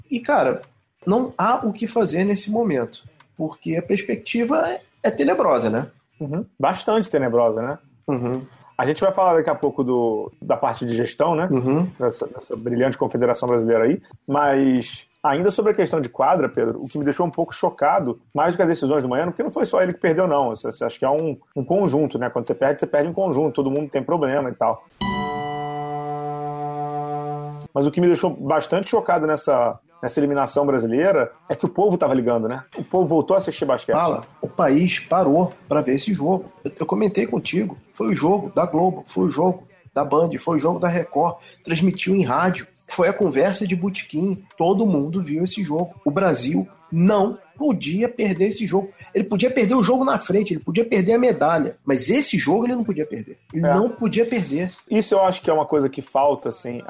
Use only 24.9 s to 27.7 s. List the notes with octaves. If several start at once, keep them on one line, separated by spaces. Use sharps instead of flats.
D3 B5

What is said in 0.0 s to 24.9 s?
E, cara, não há o que fazer nesse momento. Porque a perspectiva é, é tenebrosa, né? Uhum. Bastante tenebrosa, né? Uhum. A gente vai falar daqui a pouco do, da parte de gestão, né? Uhum. Dessa, dessa brilhante confederação brasileira aí. Mas Ainda sobre a questão de quadra, Pedro, o que me deixou um pouco chocado, mais do que as decisões do Manhã, porque não foi só ele que perdeu, não. Acha que é um, um conjunto, né? Quando você perde, você perde em conjunto, todo mundo tem problema e tal.